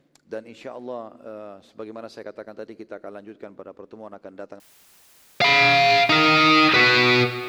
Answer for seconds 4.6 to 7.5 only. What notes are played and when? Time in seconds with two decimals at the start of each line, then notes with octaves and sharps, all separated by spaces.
5.42 F5 B5
6.10 D#4 A#4
6.74 F#4 B4